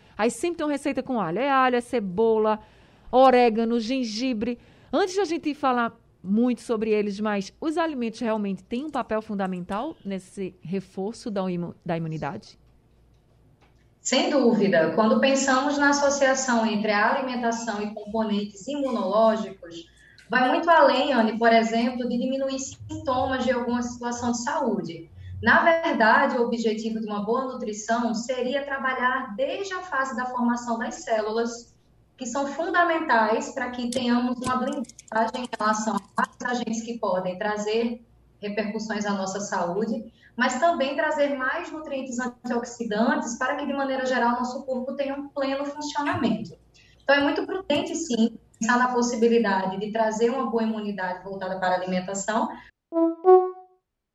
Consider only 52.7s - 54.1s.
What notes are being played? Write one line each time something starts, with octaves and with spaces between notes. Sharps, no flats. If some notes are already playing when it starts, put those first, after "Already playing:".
E4
F#4